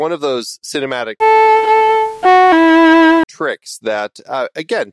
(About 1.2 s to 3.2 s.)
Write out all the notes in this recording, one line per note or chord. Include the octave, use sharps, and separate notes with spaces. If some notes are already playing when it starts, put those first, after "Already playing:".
Already playing: A4
A4
F#4
E4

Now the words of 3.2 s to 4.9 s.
tricks that, uh, again,